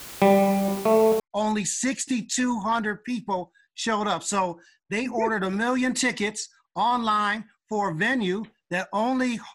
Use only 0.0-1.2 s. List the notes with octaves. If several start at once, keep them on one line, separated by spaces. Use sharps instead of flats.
G3
A3